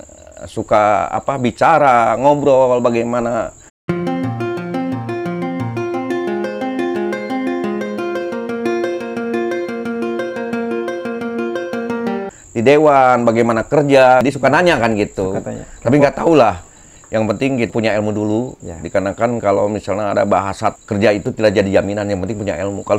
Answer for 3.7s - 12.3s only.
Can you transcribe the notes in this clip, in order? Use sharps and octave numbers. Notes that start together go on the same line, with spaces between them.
F3
C4
A#2
F4
F3
C4
A#2
F4
F3
C4
A#2
F4
C4
F4
G#3
C5
C4
F4
G#3
C5
C4
F4
G#3
C5
F4
C5
A#3
A#3
F4
C5
A#3
A#3
F4
C5
A#3
A#3
F4
C5
A#3
A#3
F4
C5
A#3
A#3
F4
C5
A#3
A#3
G3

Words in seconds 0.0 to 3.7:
suka apa bicara ngobrol bagaimana